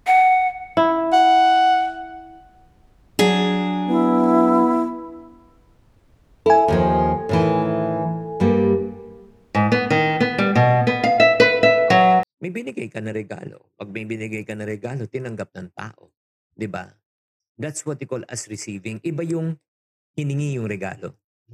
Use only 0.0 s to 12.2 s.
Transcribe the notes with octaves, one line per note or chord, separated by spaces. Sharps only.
F#5
E4
F#5
F#3 D4 G#4
B3 E4
E4 A4 G#5
D#2 D#3 F3
A2 D#3 E3
G2 G3 A#3
G#2
B3
D#3
B3
G3
B2
B3
F5
E5
B4
E5
F#3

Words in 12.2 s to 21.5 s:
may binigay ka na regalo. Pag may binigay ka na regalo, tinanggap ng tao. ba? That's what you call as receiving. Iba yung hiningi yung regalo.